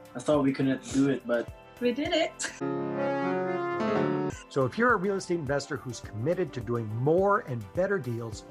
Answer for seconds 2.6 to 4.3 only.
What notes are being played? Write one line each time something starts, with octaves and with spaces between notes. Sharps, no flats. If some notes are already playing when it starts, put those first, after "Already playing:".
Already playing: C#3 F3
G#2
C#4
F#3
F4
G#2
A3
G#3
F2 D3 F#3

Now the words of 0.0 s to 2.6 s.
I thought we couldn't do it, but we did it.